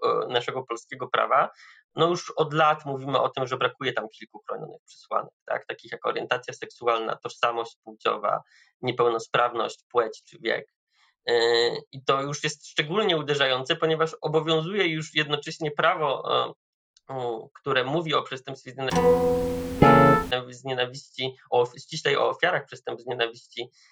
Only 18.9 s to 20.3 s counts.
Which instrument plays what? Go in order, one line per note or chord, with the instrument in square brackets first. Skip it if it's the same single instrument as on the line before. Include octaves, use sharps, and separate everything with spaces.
[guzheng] F2 B3
[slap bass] C#3 [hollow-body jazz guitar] E3 A#3 G#4 [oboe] A4